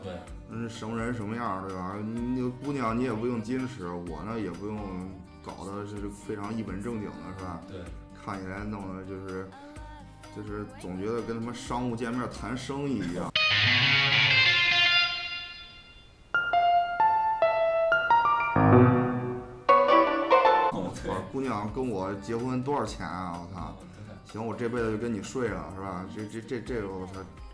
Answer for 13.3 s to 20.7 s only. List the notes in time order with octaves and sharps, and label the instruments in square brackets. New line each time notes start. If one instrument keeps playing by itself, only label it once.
[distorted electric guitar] D#5
G#2
B2
C#3
A2
C5
F4
F4
F5
[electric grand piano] F6
F5
A5
E5
F6
A#5
D6
D7
G#1
B2
[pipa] B3 C#5
E4 G4 C#5 D5
D4
A#4 C5 D5 F#5
F#3 A4 A5